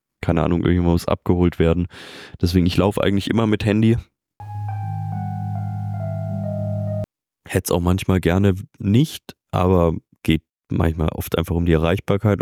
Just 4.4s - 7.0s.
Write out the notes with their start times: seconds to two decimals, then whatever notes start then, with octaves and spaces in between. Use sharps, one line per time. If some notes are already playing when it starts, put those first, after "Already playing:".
Already playing: G#2 G#5
4.54 G#2
4.69 G5
4.83 D#3
5.12 G3 F#5
5.41 G#2
5.55 F5
5.70 G#2
5.94 F5
6.00 D#3 E5
6.30 G3
6.44 D#5
6.58 G#2
6.87 D#5